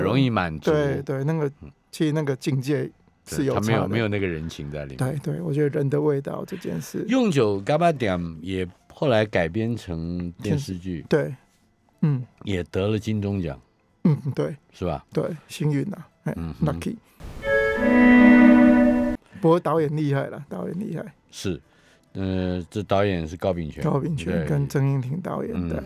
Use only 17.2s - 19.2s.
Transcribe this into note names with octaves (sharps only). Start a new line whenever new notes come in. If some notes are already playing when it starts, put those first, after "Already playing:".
A4 C#5
A3 B3 D#4 D5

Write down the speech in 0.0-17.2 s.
容易满足，对对，那个其实那个境界是有他没有没有那个人情在里面。对对，我觉得人的味道这件事。用酒嘎巴点也后来改编成电视剧，对，嗯，也得了金钟奖，嗯，对，是吧？对，幸运呐，嗯，lucky。